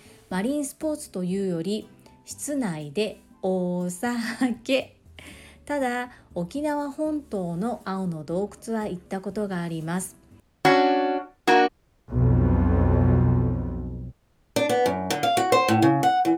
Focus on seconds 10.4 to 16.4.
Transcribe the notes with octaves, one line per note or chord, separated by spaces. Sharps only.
C#4 D4 F#4
A#3 D4 F#4
B1 F2
D4
B3
F#2
D3
F5
F#4
C5
A2
C#3
F#5
E3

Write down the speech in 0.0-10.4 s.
マリンスポーツというより室内でお酒。ただ沖縄本島の青の洞窟は行ったことがあります。